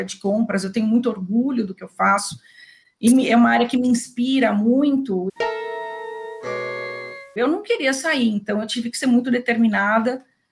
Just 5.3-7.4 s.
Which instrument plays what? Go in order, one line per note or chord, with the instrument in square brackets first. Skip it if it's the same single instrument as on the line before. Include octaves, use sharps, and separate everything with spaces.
[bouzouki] A4 E5 [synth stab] A#4 [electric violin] A#5
[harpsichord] B2 G#3 D6 [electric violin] C#5 C7